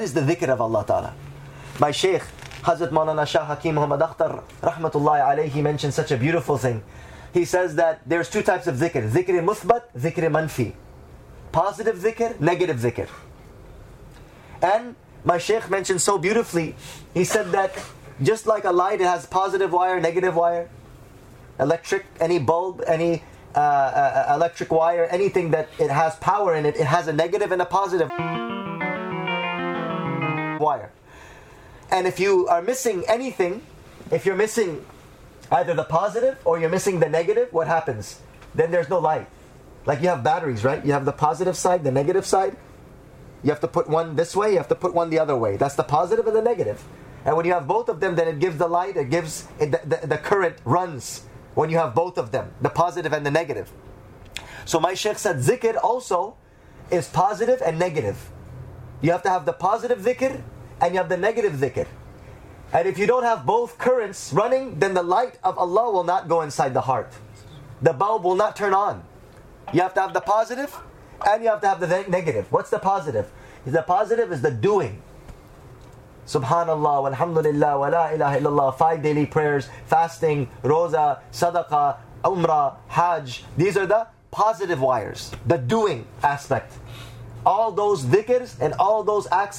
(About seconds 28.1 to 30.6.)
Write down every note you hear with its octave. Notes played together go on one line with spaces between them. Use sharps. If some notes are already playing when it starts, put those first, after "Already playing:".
Already playing: F4
E3
A#3
G3
E3
F#3 D4
A3
E3
F3 A#4
F4
C4
E3 A3
F#3
C#3
D#3 G#4
D#4